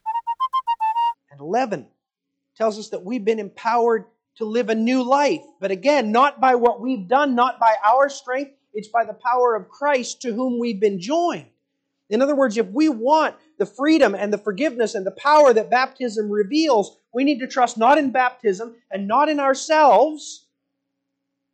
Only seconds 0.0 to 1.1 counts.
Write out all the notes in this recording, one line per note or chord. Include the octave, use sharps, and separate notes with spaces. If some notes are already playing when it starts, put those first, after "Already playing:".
A5
A#5
A#5
C6
C6
A#5
A5
A#5